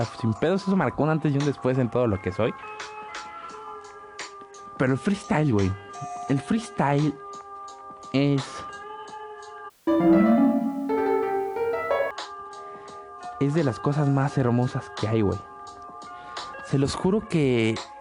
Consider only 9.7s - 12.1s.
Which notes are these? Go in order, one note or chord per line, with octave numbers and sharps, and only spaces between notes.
E4 D5
F3 F5
G3 E5
A3
A#3 D5
C#4
A4
G4
A4
G4
A#4
E5
C#5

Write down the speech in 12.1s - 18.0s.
Es de las cosas más hermosas que hay, güey. Se los juro que